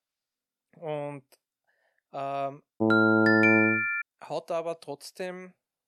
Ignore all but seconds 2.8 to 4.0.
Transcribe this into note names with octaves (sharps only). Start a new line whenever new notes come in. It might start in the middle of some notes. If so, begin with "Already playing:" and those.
Already playing: A2
F6
A6
D7